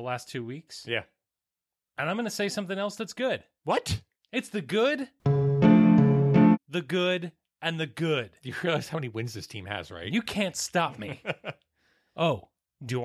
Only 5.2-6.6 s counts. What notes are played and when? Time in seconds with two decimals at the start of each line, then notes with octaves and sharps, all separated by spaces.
5.26 C#3
5.62 F3 A3 D4
5.98 C#3
6.34 F3 A3 D4